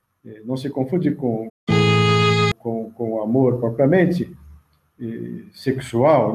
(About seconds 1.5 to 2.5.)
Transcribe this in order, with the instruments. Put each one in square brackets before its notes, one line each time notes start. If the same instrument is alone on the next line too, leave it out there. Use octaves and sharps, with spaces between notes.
[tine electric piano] A2 E3 A3 [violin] G#4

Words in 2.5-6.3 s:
com, com o amor propriamente sexual,